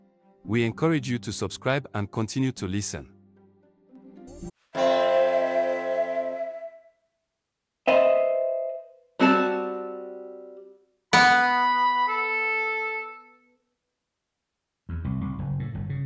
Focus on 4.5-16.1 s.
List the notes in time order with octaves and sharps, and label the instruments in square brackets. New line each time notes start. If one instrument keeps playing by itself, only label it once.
[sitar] F2 C4 [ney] E5
[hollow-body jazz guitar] B4 C5 D#5 E5
[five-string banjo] G3 C4 F#4 A4 A5
[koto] B3 [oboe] B5
[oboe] A4
[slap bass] E2
C2
C2
F#1
A2
G1
C#3